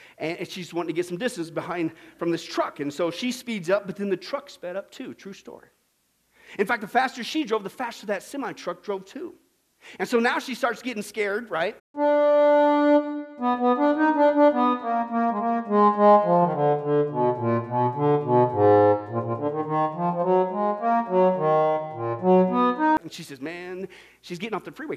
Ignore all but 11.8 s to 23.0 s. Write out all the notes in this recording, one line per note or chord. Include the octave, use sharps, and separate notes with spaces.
D4
B3
B3
D4
D#4
D4
D4
B3
A#3
A#3
G#3
A#3
G#3
G#3
F3
D#3
D3
D3
B2
A#2
B2
D3
B2
G#2
A#2
A#2
D3
D#3
D#3
F3
F3
F#3
G#3
A#3
F#3
D#3
A#2
F#3
B3
D#4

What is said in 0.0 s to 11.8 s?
And she's wanting to get some distance behind from this truck. And so she speeds up, but then the truck sped up too. True story. In fact, the faster she drove, the faster that semi truck drove too. And so now she starts getting scared, right?